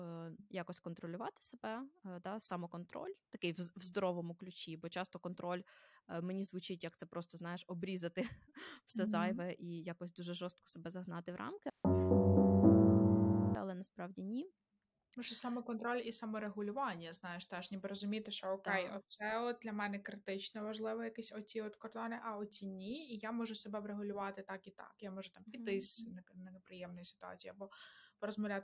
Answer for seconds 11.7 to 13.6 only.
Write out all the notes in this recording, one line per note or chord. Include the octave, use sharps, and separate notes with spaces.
F#2
G2
G2
A2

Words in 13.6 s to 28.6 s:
але насправді ні. Може, самоконтроль і саморегулювання, знаєш, теж ніби розуміти, що окей, так. оце от для мене критично важливо, якісь оці от кордони, а оці ні. І я можу себе врегулювати так і так. Я можу там піти mm-hmm. з неприємної ситуації або порозмовляти.